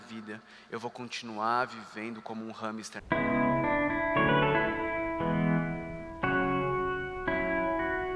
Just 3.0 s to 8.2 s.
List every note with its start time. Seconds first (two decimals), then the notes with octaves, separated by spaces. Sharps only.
3.12 C#3 G#3 B3 E4
3.64 D4
3.90 E4
4.16 D3 F#3 A3 C#4 C#5
4.29 B4
4.42 A4
4.55 E4
4.68 E4
5.20 E3 G#3 B3
6.23 C#3 F#3 C#4 F#4
7.27 F#3 C#4 E4
7.79 F#4